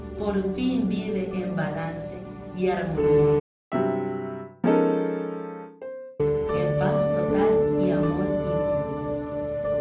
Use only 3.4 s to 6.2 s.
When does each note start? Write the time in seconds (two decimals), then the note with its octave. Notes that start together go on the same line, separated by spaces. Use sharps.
3.72 G2 C3 F#3 E5
4.64 F3 G#3 C#4 D#4 A4 A#4
5.82 C5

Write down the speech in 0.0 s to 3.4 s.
por fin vive en balance y armonía,